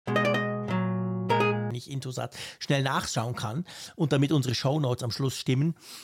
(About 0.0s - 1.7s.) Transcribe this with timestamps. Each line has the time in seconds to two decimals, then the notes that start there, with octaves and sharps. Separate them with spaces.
0.07 B2 G#3
0.16 D#5
0.25 D5
0.34 D#5
0.68 A#2 F#3
1.29 A#2 G#3 A#4
1.40 G#4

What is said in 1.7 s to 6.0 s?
nicht intus hat, schnell nachschauen kann und damit unsere Shownotes am Schluss stimmen.